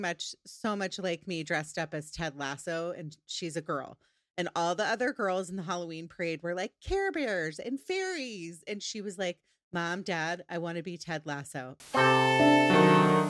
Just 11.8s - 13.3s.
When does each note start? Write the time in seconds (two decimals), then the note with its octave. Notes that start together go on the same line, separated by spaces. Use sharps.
11.94 C3 C4 A4
12.40 D4 E5
12.70 D#3 F#3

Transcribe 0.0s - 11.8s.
much so much like me, dressed up as Ted Lasso, and she's a girl. And all the other girls in the Halloween parade were like Care Bears and fairies. And she was like, Mom, Dad, I want to be Ted Lasso.